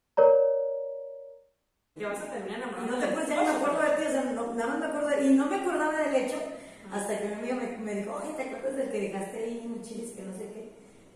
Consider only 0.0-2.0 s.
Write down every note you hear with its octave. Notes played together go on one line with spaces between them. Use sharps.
A#4 C#5 D5 A#5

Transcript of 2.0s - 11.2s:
Te vas a terminar y enamorando. no te puedes, ya no me acuerdo de ti, o sea, no- nada más me acuerdo, de- y no me acordaba del hecho hasta que mi amiga me, me dijo, oye, ¿te acuerdas del que dejaste ahí en chiles que no sé qué?